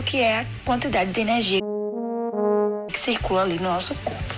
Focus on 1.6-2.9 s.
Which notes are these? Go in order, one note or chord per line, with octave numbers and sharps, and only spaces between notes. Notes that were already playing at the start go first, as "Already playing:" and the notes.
Already playing: G#3
A#3
G#3